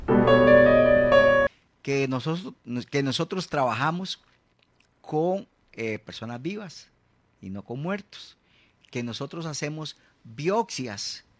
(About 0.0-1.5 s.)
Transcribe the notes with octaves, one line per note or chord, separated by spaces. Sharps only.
B2 G3 B3 A4
C#5
D5
D#5
D5
C#5